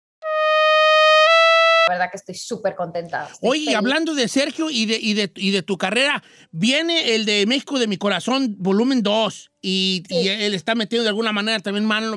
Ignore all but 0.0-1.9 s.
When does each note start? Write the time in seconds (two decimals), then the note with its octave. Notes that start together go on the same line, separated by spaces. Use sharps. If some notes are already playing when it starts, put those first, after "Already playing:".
0.25 D#5
1.27 E5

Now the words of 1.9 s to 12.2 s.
verdad que estoy súper contenta. Estoy Oye, feliz. hablando de Sergio y de, y, de, y de tu carrera, viene el de México de mi corazón, volumen 2, y, y él está metiendo de alguna manera también mano,